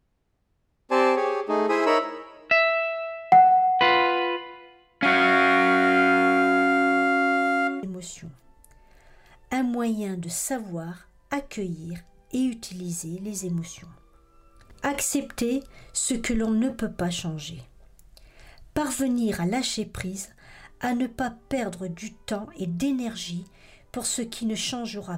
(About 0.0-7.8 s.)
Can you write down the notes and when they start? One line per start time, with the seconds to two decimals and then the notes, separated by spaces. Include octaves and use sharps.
0.91 C4 G4 C5 D5 G#5 A5
1.16 G4 G#4 C#5
1.49 A3 D#4 G#4
1.69 E4 G#4 C5 E5 G#5 D#6
1.86 D#4 A#4 C#5 E5 B5 E6
2.51 E5
3.32 F#5
3.81 F4 B4
5.03 C#4 F#4 F5